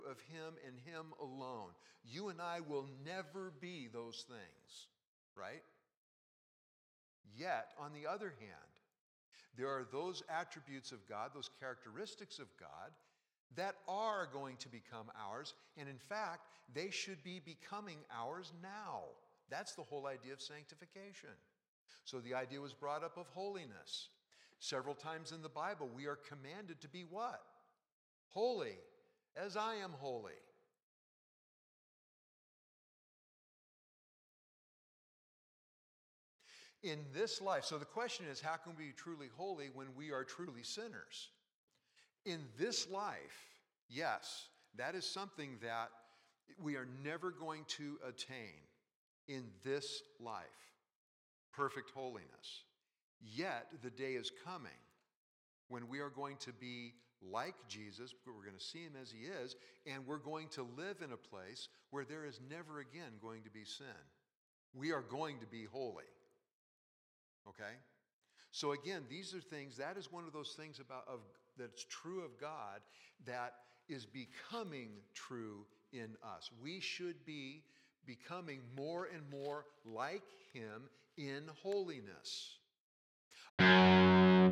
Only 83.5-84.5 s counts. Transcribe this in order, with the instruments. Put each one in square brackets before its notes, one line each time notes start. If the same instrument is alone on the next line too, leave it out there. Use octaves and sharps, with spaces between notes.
[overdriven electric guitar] F#2